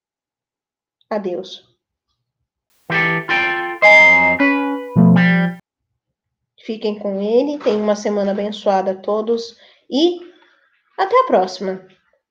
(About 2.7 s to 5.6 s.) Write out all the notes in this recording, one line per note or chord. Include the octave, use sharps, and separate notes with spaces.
E3 G4 A4
F4 A4 G5
F2 F#3 C5 D#5 G#5 A#5
C#4 B4
B2 F3 A3
F3 G3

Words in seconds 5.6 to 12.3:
Fiquem com Ele, tenham uma semana abençoada a todos e até a próxima.